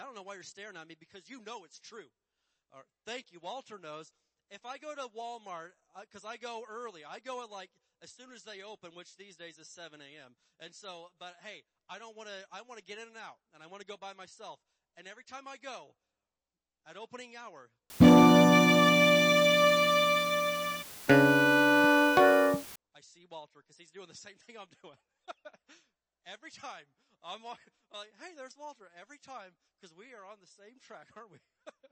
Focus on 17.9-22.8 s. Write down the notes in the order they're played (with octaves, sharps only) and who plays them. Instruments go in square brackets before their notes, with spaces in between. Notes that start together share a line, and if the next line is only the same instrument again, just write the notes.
[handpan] F3 B3 D4 [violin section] D5
[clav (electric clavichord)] C#3 [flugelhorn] D4 [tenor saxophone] B4
[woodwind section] C#4 A#4 D5 [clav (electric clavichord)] F#4